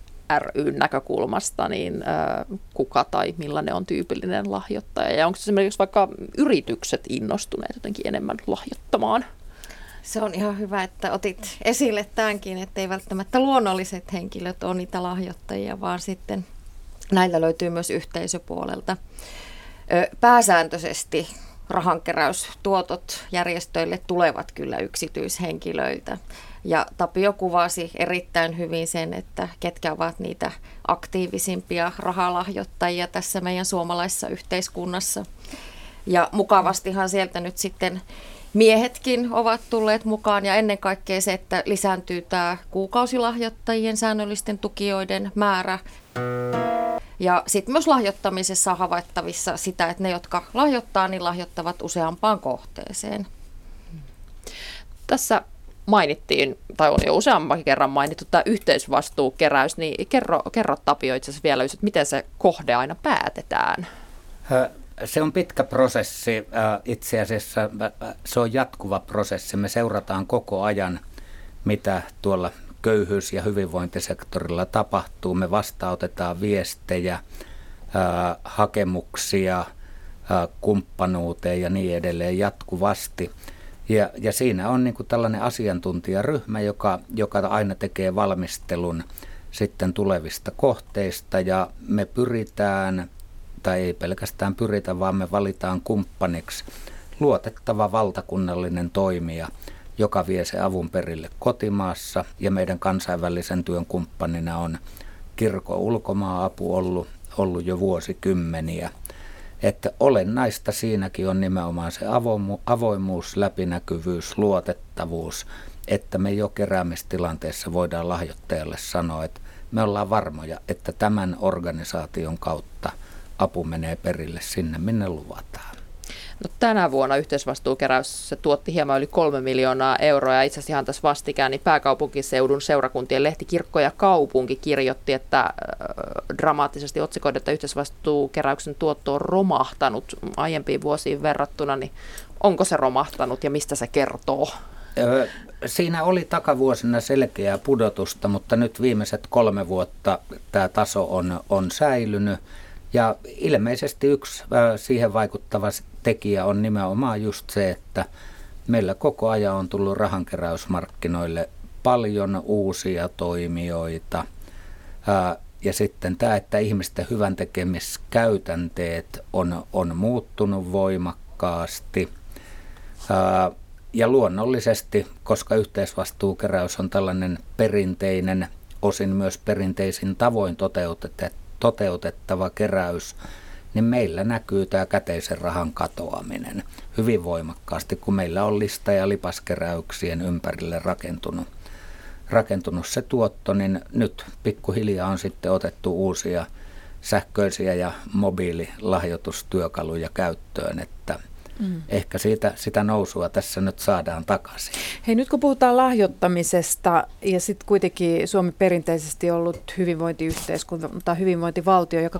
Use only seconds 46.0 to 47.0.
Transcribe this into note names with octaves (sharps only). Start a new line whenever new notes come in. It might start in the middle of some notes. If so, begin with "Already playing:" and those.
B2
A#3 E4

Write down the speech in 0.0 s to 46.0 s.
ryn näkökulmasta, niin kuka tai millainen on tyypillinen lahjoittaja? Ja onko esimerkiksi vaikka yritykset innostuneet jotenkin enemmän lahjoittamaan? Se on ihan hyvä, että otit esille tämänkin, että ei välttämättä luonnolliset henkilöt ole niitä lahjoittajia, vaan sitten näillä löytyy myös yhteisöpuolelta. Pääsääntöisesti rahankeräystuotot järjestöille tulevat kyllä yksityishenkilöiltä. Ja Tapio kuvasi erittäin hyvin sen, että ketkä ovat niitä aktiivisimpia rahalahjoittajia tässä meidän suomalaisessa yhteiskunnassa. Ja mukavastihan sieltä nyt sitten miehetkin ovat tulleet mukaan ja ennen kaikkea se, että lisääntyy tämä kuukausilahjoittajien säännöllisten tukijoiden määrä.